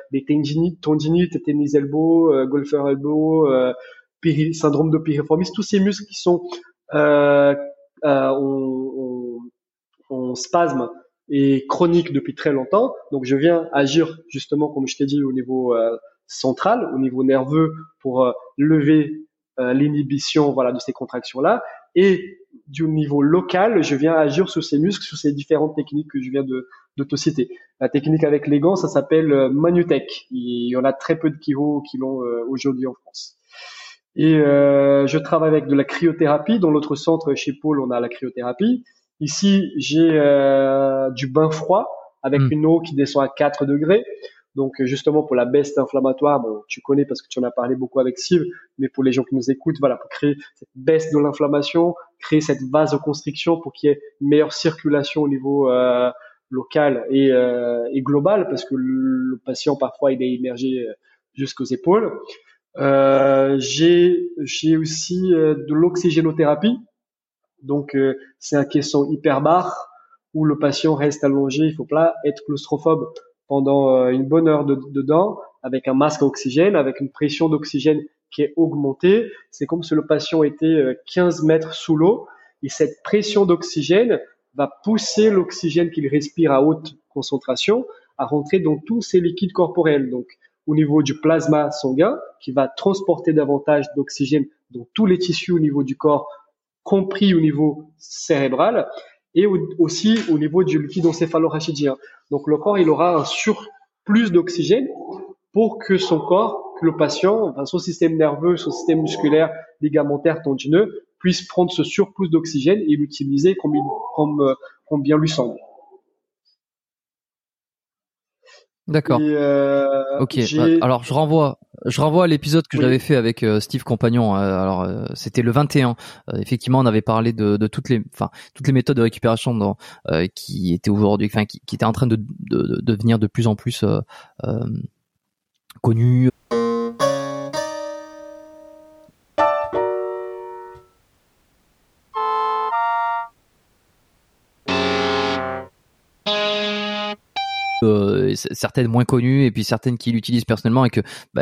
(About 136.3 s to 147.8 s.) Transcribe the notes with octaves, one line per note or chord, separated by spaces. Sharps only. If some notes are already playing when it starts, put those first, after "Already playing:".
A#2
C#3 C#5 D5 F#5 G#5
D#4 D5
D5 E5 F#5 A5 D6 E6
F#4 A#4 D5 A#5
B3 A4 C6
F5 A#5 D6
F#2 C3 C#4 G#4 A5
G#3
G5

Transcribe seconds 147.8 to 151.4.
euh, certaines moins connues, et puis certaines qui l'utilisent personnellement et que bah,